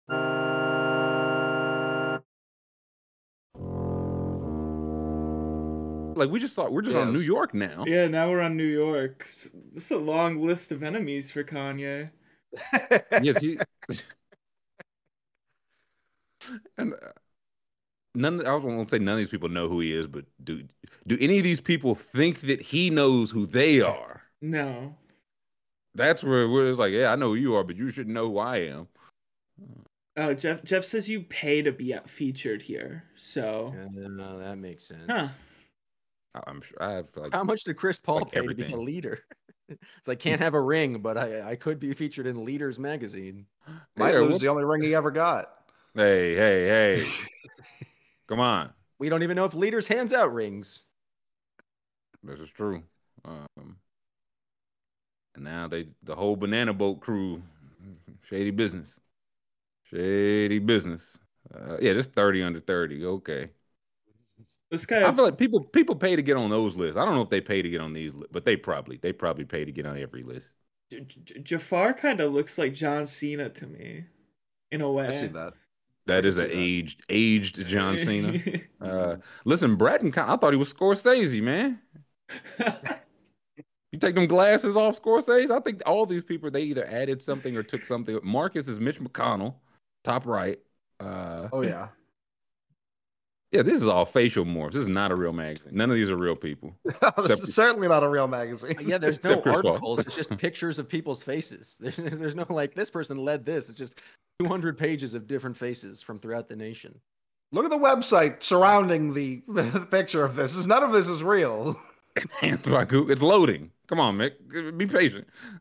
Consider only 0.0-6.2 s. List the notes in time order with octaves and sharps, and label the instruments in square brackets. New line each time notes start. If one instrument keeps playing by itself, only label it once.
[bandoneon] C3 D#3 F6
[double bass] F1
D#2